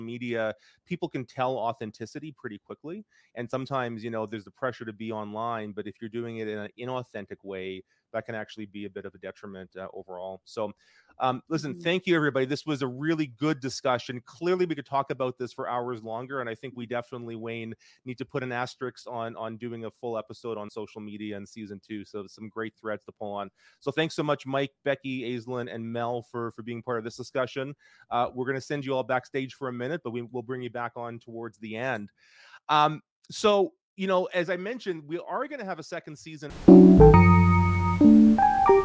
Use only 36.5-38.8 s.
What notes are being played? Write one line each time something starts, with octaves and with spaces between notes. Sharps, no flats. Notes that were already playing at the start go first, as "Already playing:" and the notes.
F#3 C#4 D4 E4 F#4
A1 D#3 A4 G5
F#2 F3 A#5 D#6 C#7
A3 D4
G5 G#5
G4 A#5 D6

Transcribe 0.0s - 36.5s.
media people can tell authenticity pretty quickly, and sometimes you know there's the pressure to be online, but if you're doing it in an inauthentic way that can actually be a bit of a detriment uh, overall. So, um, listen, Mhm. thank you, everybody. This was a really good discussion. Clearly, we could talk about this for hours longer, and I think we definitely, Wayne, need to put an asterisk on on doing a full episode on social media in season two. So, some great threads to pull on. So, thanks so much, Mike, Becky, Aislinn, and Mel for for being part of this discussion. Uh, we're going to send you all backstage for a minute, but we will bring you back on towards the end. Um, so you know, as I mentioned, we are going to have a second season